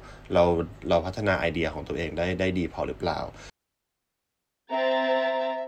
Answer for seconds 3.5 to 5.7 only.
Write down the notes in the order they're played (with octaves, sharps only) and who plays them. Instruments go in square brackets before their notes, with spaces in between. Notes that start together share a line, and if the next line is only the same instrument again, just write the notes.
[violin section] C4 A#5 A6 [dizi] E5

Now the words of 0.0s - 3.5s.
เราเราพัฒนาไอเดียของตัวเองได้ได้ดีพอหรือเปล่า